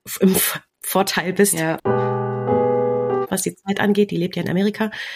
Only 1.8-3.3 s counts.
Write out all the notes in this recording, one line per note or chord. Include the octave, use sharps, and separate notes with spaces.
B2 G#3 B3 G4 B4
B2 G#3 B3 G#4
B3 G4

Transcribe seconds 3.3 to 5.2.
was die Zeit angeht. Die lebt ja in Amerika.